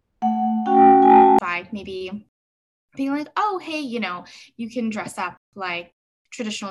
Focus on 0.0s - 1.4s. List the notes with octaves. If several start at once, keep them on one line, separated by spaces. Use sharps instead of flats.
A3 F#5
C#4 F#4 G5
G#5
A3 A5